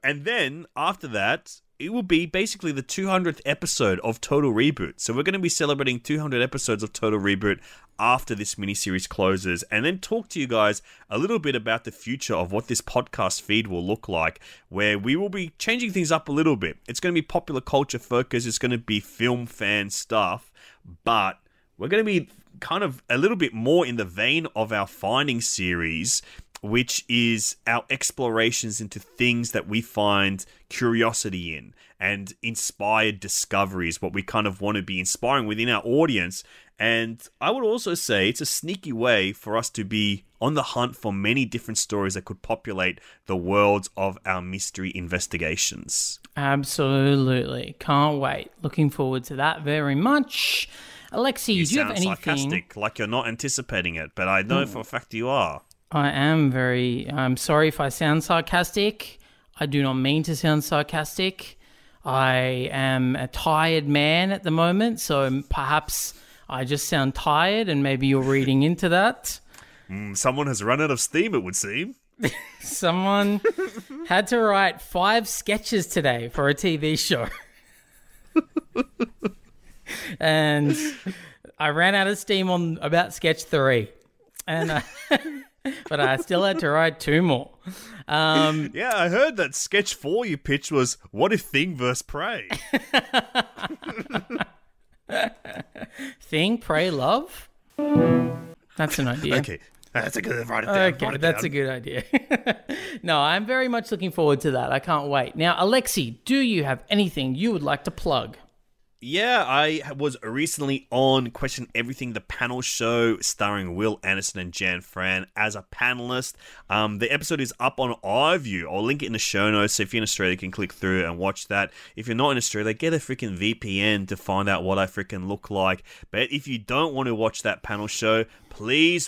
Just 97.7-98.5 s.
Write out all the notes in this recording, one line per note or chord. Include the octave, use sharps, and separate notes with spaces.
D4
B2 E3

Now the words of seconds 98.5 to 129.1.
That's an idea. okay, that's a good write it down. Okay, it that's down. a good idea. no, I'm very much looking forward to that. I can't wait. Now, Alexei, do you have anything you would like to plug? Yeah, I was recently on Question Everything, the panel show starring Wil Anderson and Jan Fran as a panelist. Um, the episode is up on iView. I'll link it in the show notes. So if you're in Australia, you can click through and watch that. If you're not in Australia, get a freaking VPN to find out what I freaking look like. But if you don't want to watch that panel show, please